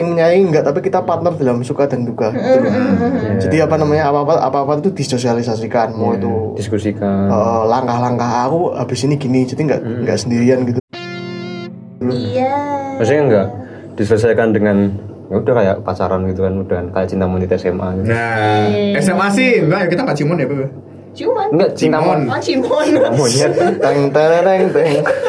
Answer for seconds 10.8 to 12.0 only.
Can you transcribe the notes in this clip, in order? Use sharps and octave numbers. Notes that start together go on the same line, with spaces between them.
A2 C3 F#3 F4